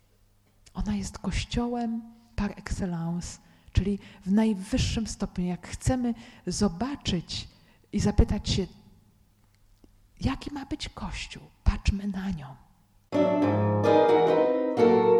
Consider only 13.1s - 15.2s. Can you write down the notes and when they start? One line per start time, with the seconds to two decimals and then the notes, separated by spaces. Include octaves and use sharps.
13.12 F#3 D4 E5
13.42 G#2 F3
13.84 D#4 F4 G#4 A#4 B4 D5
14.08 E3 F#4 A#4
14.27 C4 D#4 B4
14.77 F#3 A#3 F#4 A4 A#4